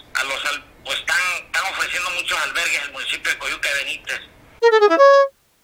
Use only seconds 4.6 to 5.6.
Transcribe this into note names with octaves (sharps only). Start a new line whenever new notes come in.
A#4
A4
G#4
E4
C#5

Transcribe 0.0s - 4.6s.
a los pues están están ofreciendo muchos albergues al municipio de Coyuca de Benítez